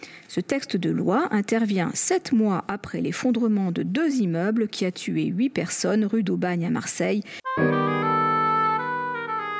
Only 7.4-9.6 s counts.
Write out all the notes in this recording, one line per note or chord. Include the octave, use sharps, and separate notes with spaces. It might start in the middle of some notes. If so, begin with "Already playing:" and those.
C5
D#3 G3 B3 C#5
G4
G#4
A4
B4
A#4
A4
G#4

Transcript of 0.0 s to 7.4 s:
Ce texte de loi intervient sept mois après l'effondrement de deux immeubles qui a tué huit personnes rue d'Aubagne à Marseille